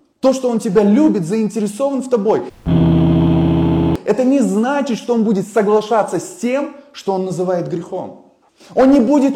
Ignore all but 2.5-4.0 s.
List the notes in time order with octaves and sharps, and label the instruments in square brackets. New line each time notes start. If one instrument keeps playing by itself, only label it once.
[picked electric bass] E2 C3 E3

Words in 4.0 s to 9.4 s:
это не значит, что Он будет соглашаться с тем, что Он называет грехом. Он не будет